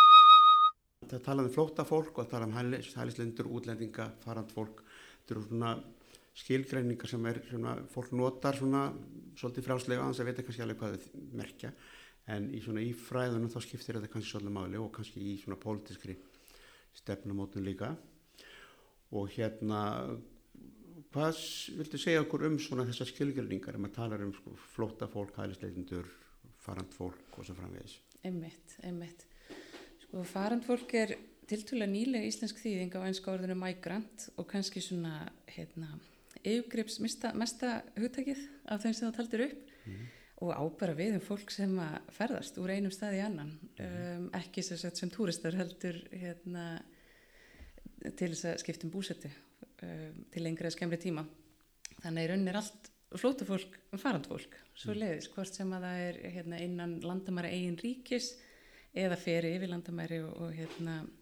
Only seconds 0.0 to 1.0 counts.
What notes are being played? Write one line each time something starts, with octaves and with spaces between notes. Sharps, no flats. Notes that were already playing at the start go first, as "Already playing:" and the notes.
Already playing: D#6